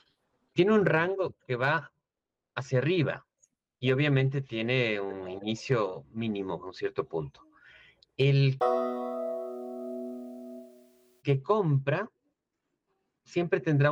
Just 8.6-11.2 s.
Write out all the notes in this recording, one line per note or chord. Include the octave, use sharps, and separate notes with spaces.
B3 F#4 D#5 E5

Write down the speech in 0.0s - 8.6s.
tiene un rango que va hacia arriba y obviamente tiene un inicio mínimo, un cierto punto. el